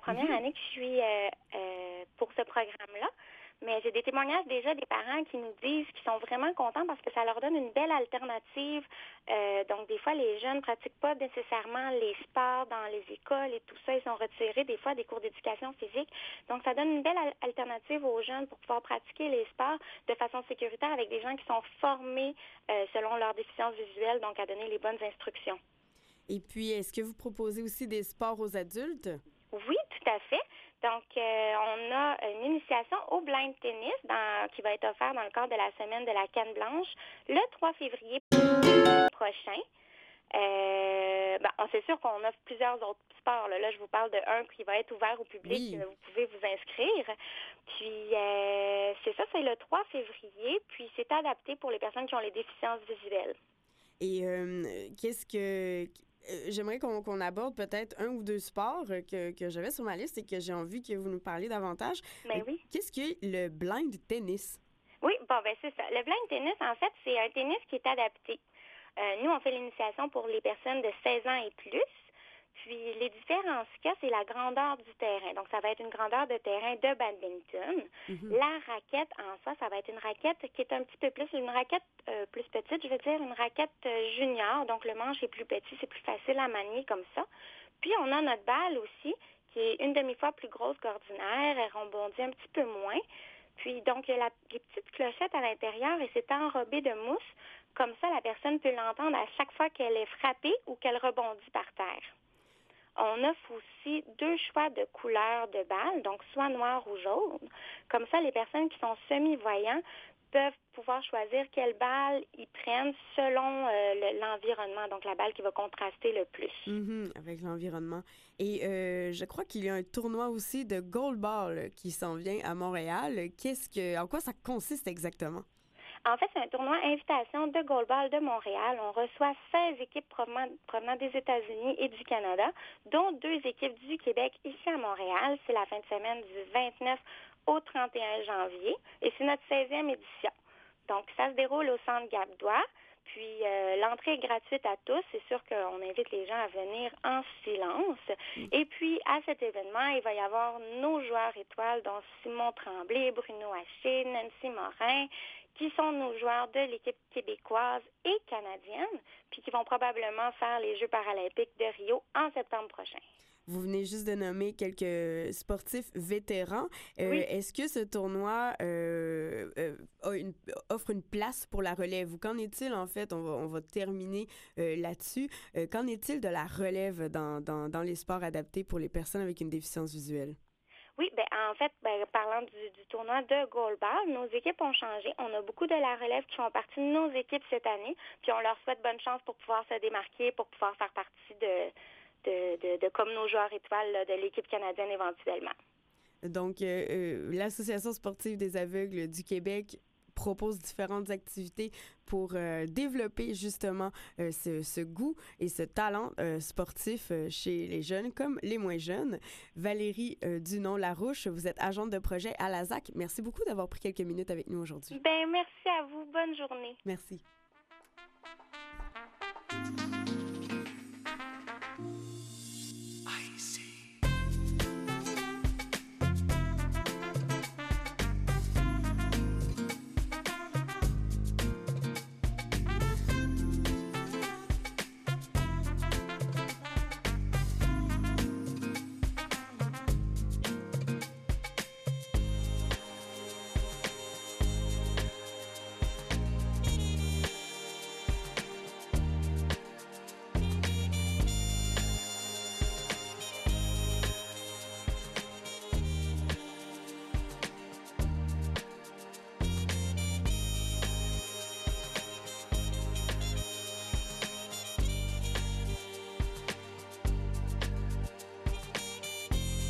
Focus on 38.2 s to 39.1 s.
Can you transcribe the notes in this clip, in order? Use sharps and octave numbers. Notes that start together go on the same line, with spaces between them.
C4 C#4
F4 A4 C#5
F#5